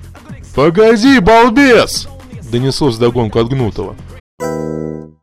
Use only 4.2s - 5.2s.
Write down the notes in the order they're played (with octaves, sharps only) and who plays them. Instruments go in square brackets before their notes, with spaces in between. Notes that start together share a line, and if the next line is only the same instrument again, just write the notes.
[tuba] D#2 [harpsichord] B4 E5 G5